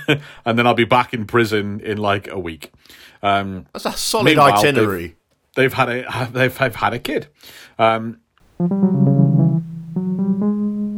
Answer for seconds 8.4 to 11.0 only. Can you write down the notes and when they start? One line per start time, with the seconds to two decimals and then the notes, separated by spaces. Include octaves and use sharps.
8.60 F3
8.71 G3
8.83 F#3
8.94 C#3
9.06 C#3
9.17 E3
9.28 D#3
9.39 E3
9.97 F#3
10.19 G3
10.42 G#3